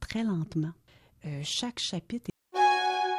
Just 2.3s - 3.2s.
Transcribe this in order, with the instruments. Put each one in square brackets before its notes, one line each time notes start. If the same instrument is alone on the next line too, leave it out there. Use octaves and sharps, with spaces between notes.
[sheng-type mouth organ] F#4 [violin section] G#5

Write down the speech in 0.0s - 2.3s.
très lentement. Euh, chaque chapitre